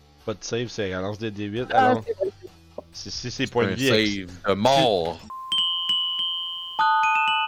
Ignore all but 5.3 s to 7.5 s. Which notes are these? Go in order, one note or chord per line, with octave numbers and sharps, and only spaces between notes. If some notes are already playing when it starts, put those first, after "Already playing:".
Already playing: C6
G7
F#7
F#7
G7
A5 D#6 F#6
D#7
E7
F#7